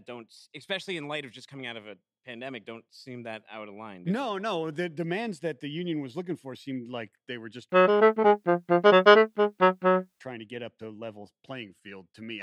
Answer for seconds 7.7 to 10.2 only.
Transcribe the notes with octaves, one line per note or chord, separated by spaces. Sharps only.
F#3
G#3
A3
A3
G#3
F3
F3
G#3
F#3
G#3
A3
G#3
F#3
F#3